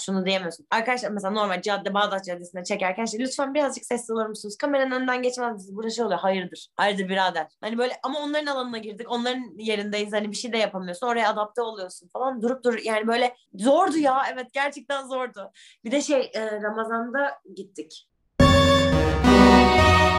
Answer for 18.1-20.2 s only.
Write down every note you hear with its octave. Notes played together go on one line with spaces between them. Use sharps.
F2 D#3 C4 C#5 A6
C#2 D#3
G3 B3 D#4 F#4
F2 D#5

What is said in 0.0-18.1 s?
Şunu diyemiyorsun. Arkadaşlar mesela normal cadde Bağdat Caddesi'nde çekerken işte lütfen birazcık sesli olur musunuz? Kameranın önünden geçmez misiniz? Burada şey oluyor. Hayırdır. Hayırdır birader. Hani böyle ama onların alanına girdik. Onların yerindeyiz. Hani bir şey de yapamıyorsun. Oraya adapte oluyorsun falan. Durup dur yani böyle zordu ya. Evet gerçekten zordu. Bir de şey e, Ramazan'da gittik.